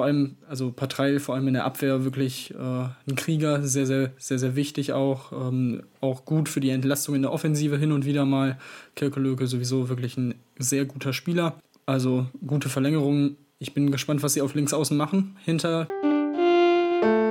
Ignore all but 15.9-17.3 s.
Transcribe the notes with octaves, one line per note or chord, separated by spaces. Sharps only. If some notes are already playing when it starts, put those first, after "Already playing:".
Already playing: G4
D4
F4
A3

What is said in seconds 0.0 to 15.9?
allem, also Patreil vor allem in der Abwehr wirklich äh, ein Krieger, sehr, sehr, sehr, sehr wichtig auch. Ähm, auch gut für die Entlastung in der Offensive hin und wieder mal. Kirkelöke sowieso wirklich ein sehr guter Spieler. Also gute Verlängerung. Ich bin gespannt, was sie auf links außen machen. Hinter